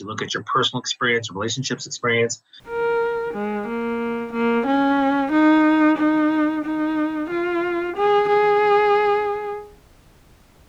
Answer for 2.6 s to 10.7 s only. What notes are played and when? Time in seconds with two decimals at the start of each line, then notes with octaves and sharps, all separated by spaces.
2.68 A#4
3.34 G#3
3.67 A#3
4.32 A#3
4.66 C#4
5.32 D#4
5.98 D#4
6.65 D#4
7.30 F4
7.97 G#4
8.29 G#4